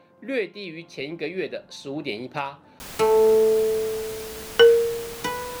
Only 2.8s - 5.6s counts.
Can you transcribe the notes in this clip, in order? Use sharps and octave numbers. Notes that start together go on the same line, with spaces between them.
A3
A#4
B4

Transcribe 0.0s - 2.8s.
略低于前一个月的十五点一趴。